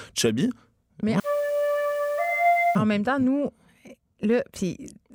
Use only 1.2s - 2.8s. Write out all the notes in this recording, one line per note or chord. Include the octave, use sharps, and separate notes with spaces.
D5
F5